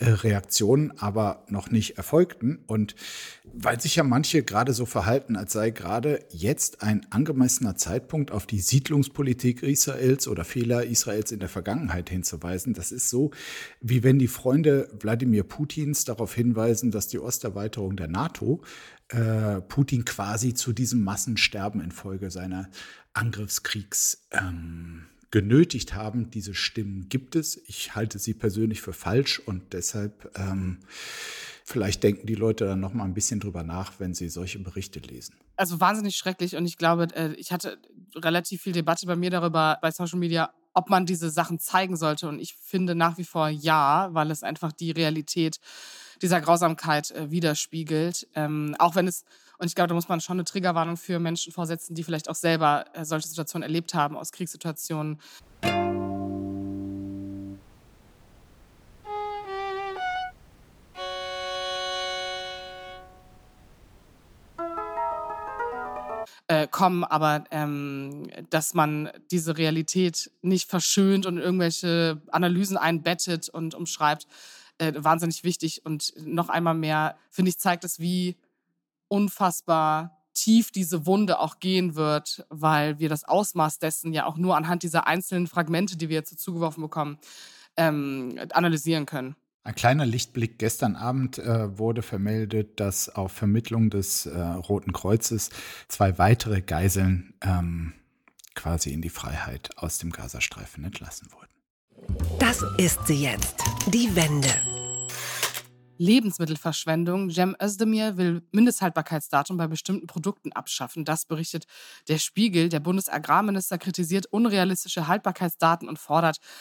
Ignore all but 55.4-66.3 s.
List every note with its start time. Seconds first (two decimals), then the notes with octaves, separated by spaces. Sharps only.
55.63 G2 F4 F5
59.06 G#4
59.47 G4
59.98 F#5
60.96 F#4 C#5
64.58 E4
64.77 G#4
64.97 A#5
65.11 D#5
65.29 G#4
65.47 C5
65.59 A#4
65.72 B3
65.85 D5
65.96 D5
66.09 A3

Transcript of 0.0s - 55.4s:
äh, Reaktionen aber noch nicht erfolgten. Und weil sich ja manche gerade so verhalten, als sei gerade jetzt ein angemessener Zeitpunkt auf die Siedlungspolitik Israels oder Fehler Israels in der Vergangenheit hinzuweisen, das ist so, wie wenn die Freunde Wladimir Putins darauf hinweisen, dass die Osterweiterung der NATO äh, Putin quasi zu diesem Massensterben infolge seiner Angriffskriegs ähm, genötigt haben. Diese Stimmen gibt es. Ich halte sie persönlich für falsch und deshalb ähm, vielleicht denken die Leute dann noch mal ein bisschen drüber nach, wenn sie solche Berichte lesen. Also wahnsinnig schrecklich und ich glaube, äh, ich hatte relativ viel Debatte bei mir darüber bei Social Media, ob man diese Sachen zeigen sollte und ich finde nach wie vor ja, weil es einfach die Realität dieser Grausamkeit äh, widerspiegelt. Ähm, auch wenn es, und ich glaube, da muss man schon eine Triggerwarnung für Menschen vorsetzen, die vielleicht auch selber äh, solche Situationen erlebt haben, aus Kriegssituationen